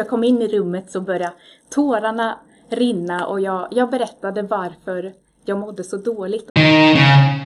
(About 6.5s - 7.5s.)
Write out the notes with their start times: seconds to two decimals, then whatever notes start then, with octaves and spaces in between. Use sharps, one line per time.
6.56 D#3
6.95 C#3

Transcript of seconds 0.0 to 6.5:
jag kom in i rummet så började tårarna rinna och jag, jag berättade varför jag mådde så dåligt